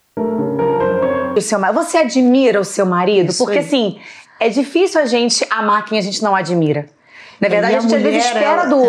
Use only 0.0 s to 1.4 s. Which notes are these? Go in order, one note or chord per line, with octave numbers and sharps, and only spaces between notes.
A3 A#4
C#3
F3 A#4
F#2 C5
C4 C#5